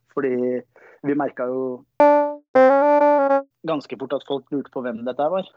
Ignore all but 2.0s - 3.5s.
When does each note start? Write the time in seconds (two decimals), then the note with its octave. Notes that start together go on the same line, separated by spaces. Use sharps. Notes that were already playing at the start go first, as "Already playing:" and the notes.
Already playing: D4
2.56 C4
2.70 C#4
2.82 D4
3.01 D4
3.19 C#4
3.30 C#4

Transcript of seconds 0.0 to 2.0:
Fordi vi merka jo